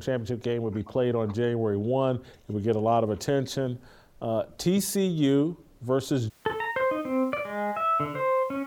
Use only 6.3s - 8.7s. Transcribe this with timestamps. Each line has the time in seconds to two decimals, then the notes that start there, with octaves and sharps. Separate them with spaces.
6.46 A4
6.60 A#5
6.76 C5
6.91 D#4
7.05 C4
7.33 D5
7.45 G#3
7.77 E5
8.00 D3
8.15 C5
8.50 C#4